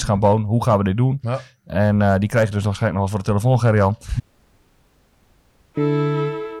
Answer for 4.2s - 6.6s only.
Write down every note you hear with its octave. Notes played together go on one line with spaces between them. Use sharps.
D3 E4 A4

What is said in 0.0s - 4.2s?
gaan bouwen. Hoe gaan we dit doen? Ja. En eh, die krijg je dus waarschijnlijk nog wel voor de telefoon, Gerjan.